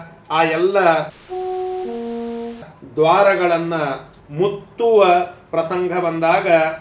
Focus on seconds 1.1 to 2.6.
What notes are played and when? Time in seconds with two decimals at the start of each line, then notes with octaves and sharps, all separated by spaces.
1.31 F#4
1.85 A#3